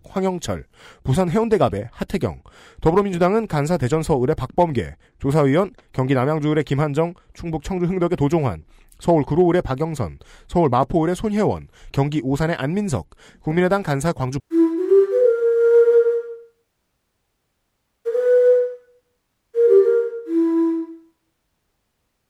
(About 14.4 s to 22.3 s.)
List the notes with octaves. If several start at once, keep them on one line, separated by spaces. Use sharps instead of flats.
E4
F#4
G4
B4
A#4
A#4
B4
A#4
G4
A#4
E4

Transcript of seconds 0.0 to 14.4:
황영철, 부산 해운대갑의 하태경, 더불어민주당은 간사 대전 서울의 박범계, 조사위원 경기 남양주을의 김한정, 충북 청주 흥덕의 도종환, 서울 구로을의 박영선, 서울 마포을의 손혜원, 경기 오산의 안민석, 국민의당 간사 광주